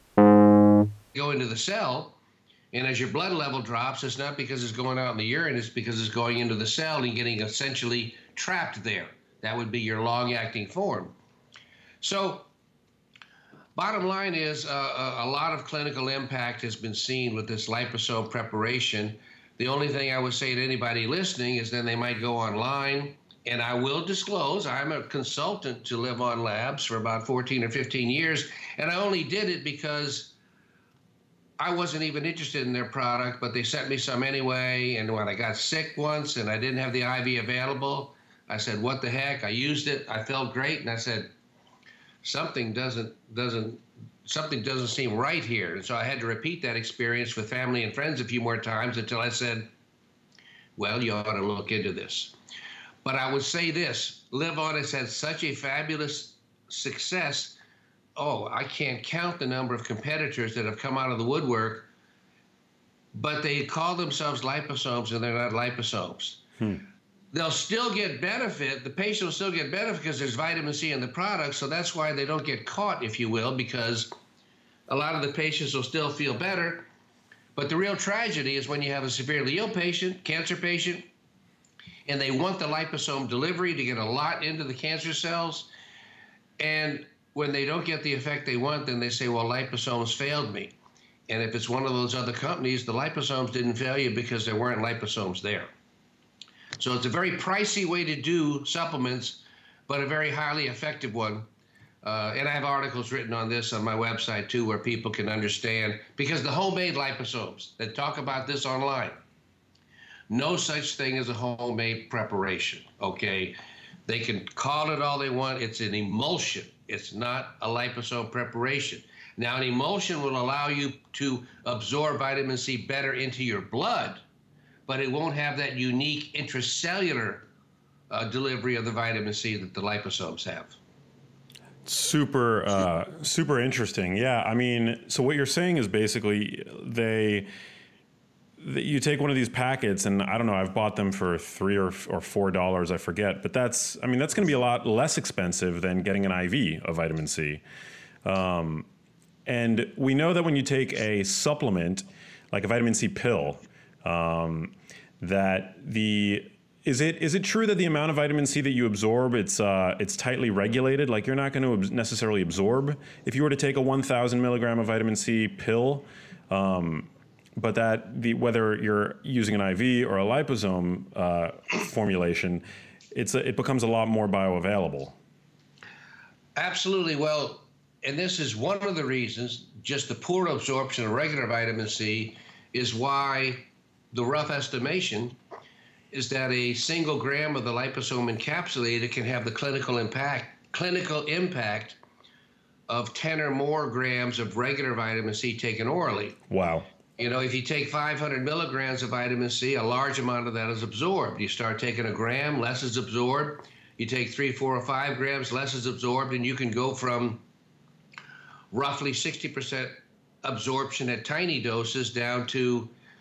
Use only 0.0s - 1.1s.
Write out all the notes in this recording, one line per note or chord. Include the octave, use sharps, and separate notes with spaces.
G#2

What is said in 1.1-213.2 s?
go into the cell. And as your blood level drops, it's not because it's going out in the urine, it's because it's going into the cell and getting essentially trapped there. That would be your long acting form. So, bottom line is uh, a lot of clinical impact has been seen with this liposome preparation. The only thing I would say to anybody listening is then they might go online and I will disclose I'm a consultant to LivOn Labs for about 14 or 15 years, and I only did it because I wasn't even interested in their product, but they sent me some anyway. And when I got sick once and I didn't have the IV available, I said, "What the heck?" I used it. I felt great, and I said, "Something doesn't doesn't something doesn't seem right here." And so I had to repeat that experience with family and friends a few more times until I said, "Well, you ought to look into this." But I would say this LivOn has had such a fabulous success. Oh, I can't count the number of competitors that have come out of the woodwork, but they call themselves liposomes and they're not liposomes. Hmm. They'll still get benefit. The patient will still get benefit because there's vitamin C in the product. So that's why they don't get caught, if you will, because a lot of the patients will still feel better. But the real tragedy is when you have a severely ill patient, cancer patient, and they want the liposome delivery to get a lot into the cancer cells. And when they don't get the effect they want, then they say, well, liposomes failed me. And if it's one of those other companies, the liposomes didn't fail you because there weren't liposomes there. So it's a very pricey way to do supplements, but a very highly effective one. Uh, and I have articles written on this on my website too, where people can understand because the homemade liposomes that talk about this online no such thing as a homemade preparation, okay? They can call it all they want. It's an emulsion, it's not a liposome preparation. Now, an emulsion will allow you to absorb vitamin C better into your blood, but it won't have that unique intracellular uh, delivery of the vitamin C that the liposomes have. Super, uh, super interesting. Yeah, I mean, so what you're saying is basically they you take one of these packets and I don't know, I've bought them for three or, or four dollars, I forget, but that's, I mean, that's going to be a lot less expensive than getting an IV of vitamin C. Um, and we know that when you take a supplement, like a vitamin C pill, um, that the is it is it true that the amount of vitamin C that you absorb it's uh, it's tightly regulated? Like you're not going to necessarily absorb if you were to take a 1,000 milligram of vitamin C pill. Um, but that the whether you're using an IV or a liposome uh, formulation, it's a, it becomes a lot more bioavailable. Absolutely. Well, and this is one of the reasons, just the poor absorption of regular vitamin C is why the rough estimation is that a single gram of the liposome encapsulated can have the clinical impact clinical impact of 10 or more grams of regular vitamin C taken orally. Wow. You know, if you take 500 milligrams of vitamin C, a large amount of that is absorbed. You start taking a gram, less is absorbed. You take three, four, or five grams, less is absorbed, and you can go from roughly 60% absorption at tiny doses down to